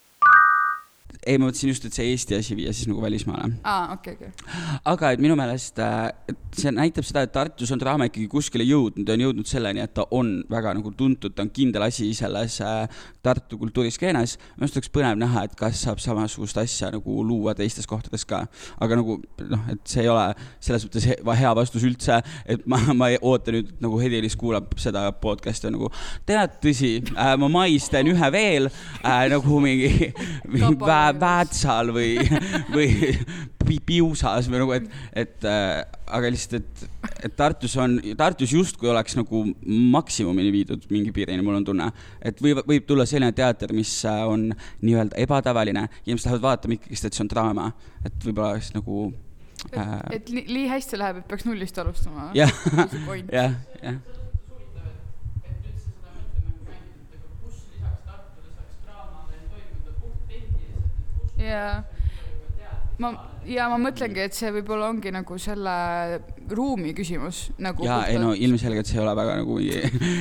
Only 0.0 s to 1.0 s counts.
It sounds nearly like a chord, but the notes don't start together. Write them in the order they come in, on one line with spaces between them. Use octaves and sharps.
D6 F#6 D#6 G6 A#6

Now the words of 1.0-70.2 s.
ei, ma mõtlesin just, et see Eesti asi viia siis nagu välismaale. aa, okei, okei. aga et minu meelest äh, see näitab seda, et Tartus on draama ikkagi kuskile jõudnud on jõudnud selleni, et ta on väga nagu tuntud, ta on kindel asi selles äh, Tartu kultuuriskeenes. minu arust oleks põnev näha, et kas saab samasugust asja nagu luua teistes kohtades ka. aga nagu noh, et see ei ole selles mõttes hea vastus üldse, et ma, ma ei oota nüüd nagu Hedi-Liis kuulab seda podcast'i nagu tead, tõsi äh,, ma mais teen ühe veel äh, nagu mingi, mingi päev Väätsal või, või Piusas või nagu, et, et äh, aga lihtsalt, et, et Tartus on, Tartus justkui oleks nagu maksimumini viidud mingi piirini, mul on tunne. et võib, võib tulla selline teater, mis äh, on nii-öelda ebatavaline, inimesed lähevad vaatama ikkagist, et see on draama, et võib-olla oleks nagu äh.... et, et nii, nii hästi läheb, et peaks nullist alustama. jah, jah, jah jaa ma, ja ma mõtlengi, et see võib-olla ongi nagu selle ruumi küsimus nagu. ja ei no ilmselgelt see ei ole väga nagu